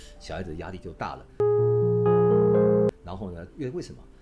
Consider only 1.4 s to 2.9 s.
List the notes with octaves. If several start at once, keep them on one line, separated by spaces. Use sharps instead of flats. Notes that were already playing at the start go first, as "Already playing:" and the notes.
Already playing: A#2 G#4
A#2
F3
F3 G#4
G#3 A#4
G#3 C5